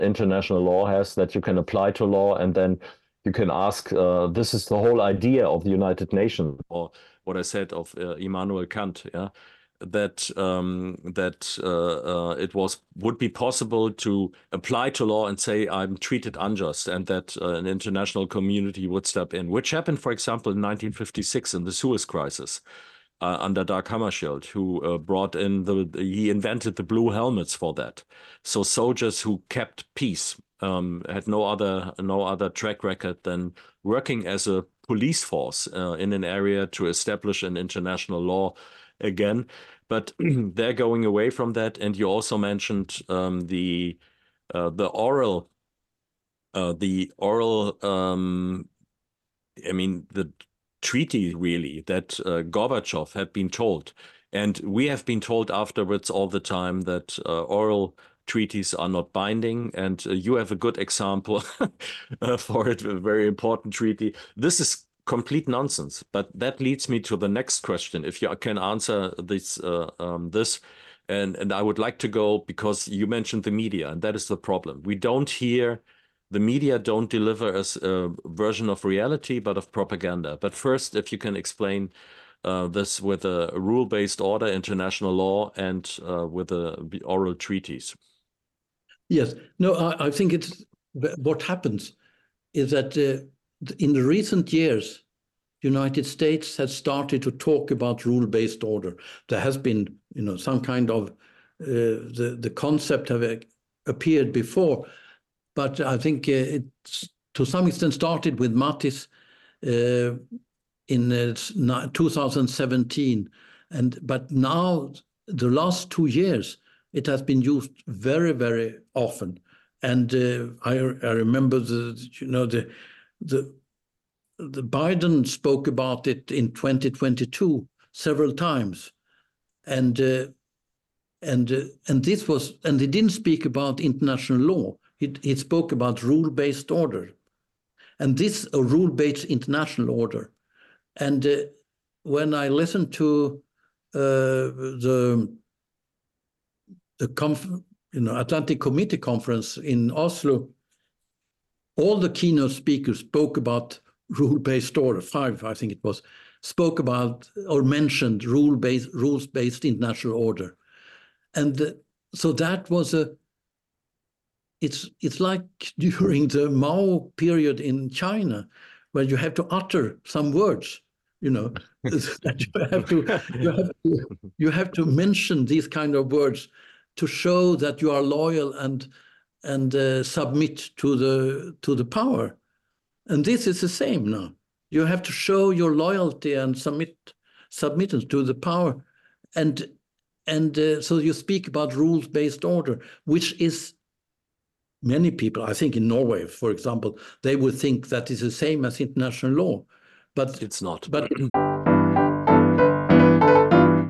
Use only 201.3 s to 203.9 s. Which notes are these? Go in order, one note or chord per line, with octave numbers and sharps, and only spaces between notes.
G1 G4
G2 E3 B3
G1 G4
G2 E3 B3 A4
G1 B4
G2 E3 B3
B4
G1 A4
B4
A4
G2 E3 B3 F4